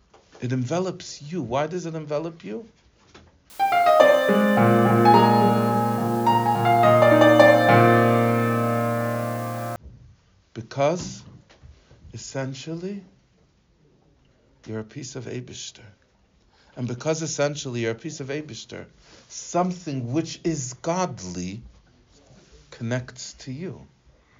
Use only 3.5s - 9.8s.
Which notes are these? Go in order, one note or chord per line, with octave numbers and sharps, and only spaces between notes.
G5
F5
D#5
C4 D5
G#3
A#2
A#2
G#5
G#3 A#5
G#3
G#3
A#2
A#2 A#5
G#5
A#2
F5
A#2 D#5
D5
D#4
D5
C4 D5
A#2